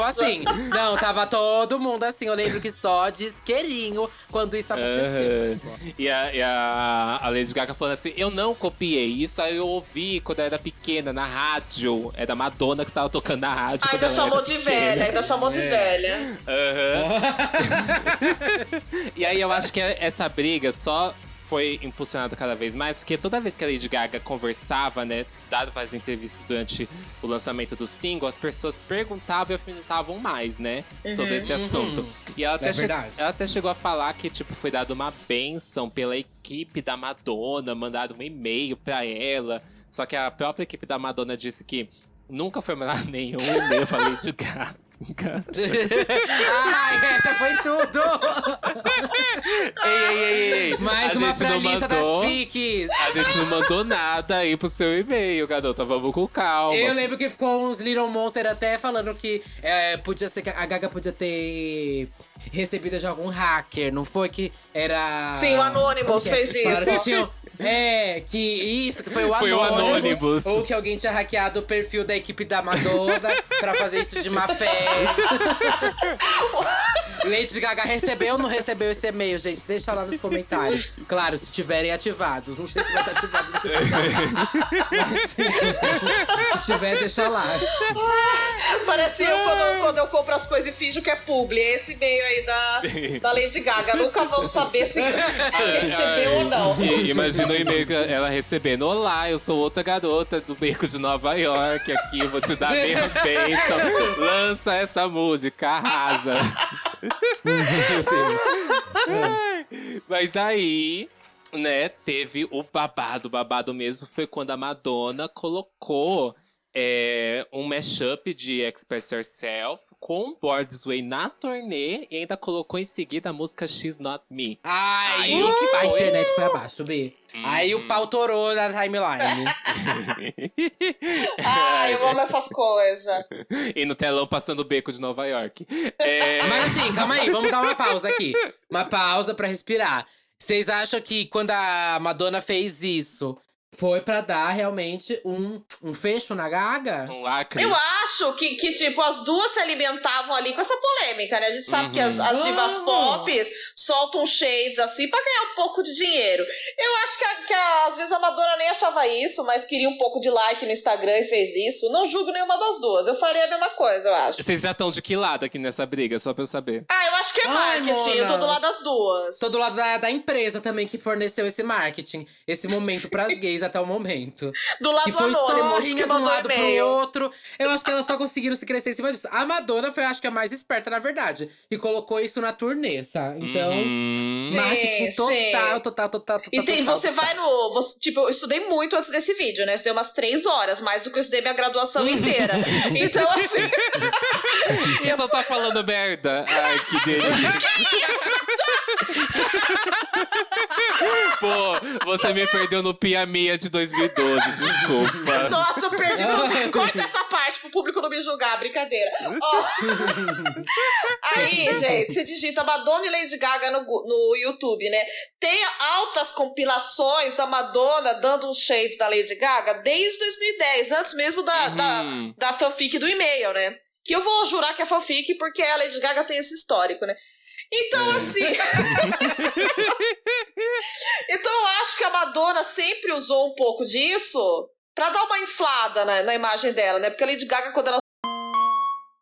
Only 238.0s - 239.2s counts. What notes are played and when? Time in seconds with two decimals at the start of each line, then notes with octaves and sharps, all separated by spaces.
238.24 A#3 C6
238.54 C#6